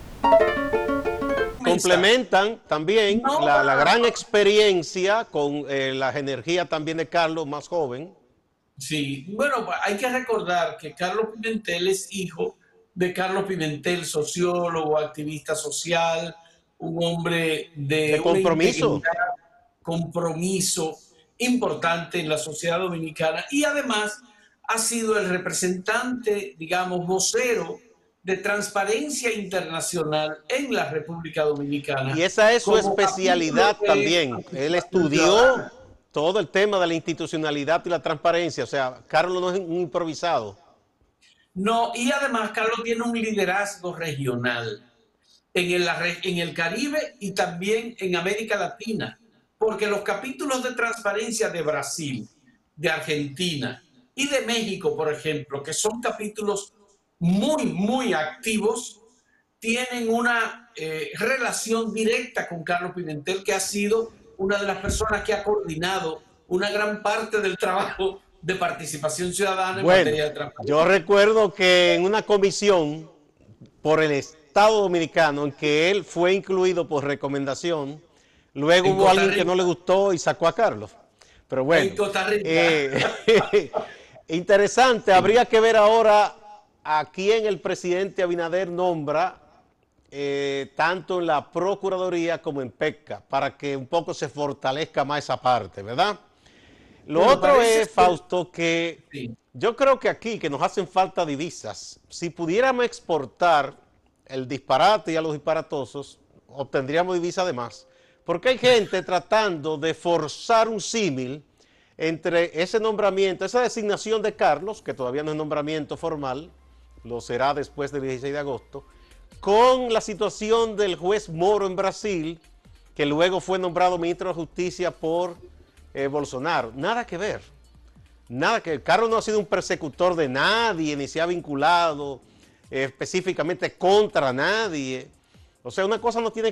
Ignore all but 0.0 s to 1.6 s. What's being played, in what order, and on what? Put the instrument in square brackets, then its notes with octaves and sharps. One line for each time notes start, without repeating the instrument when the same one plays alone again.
[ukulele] C#4 A#5
E5
F4 A4 D#5
D5
C#4
F4 A4
C#4
F4 A4
C#4
C#5
F4 A4 C5